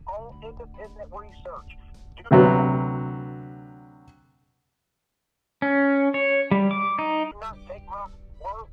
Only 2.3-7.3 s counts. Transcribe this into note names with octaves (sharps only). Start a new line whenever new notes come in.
D2 C3 F#3 B3
C#4
C#5
G3
D6
D#4